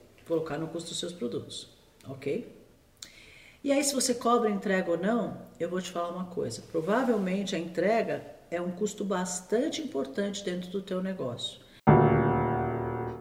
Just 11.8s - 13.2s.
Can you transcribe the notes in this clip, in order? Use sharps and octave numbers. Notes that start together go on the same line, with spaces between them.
D#1 D2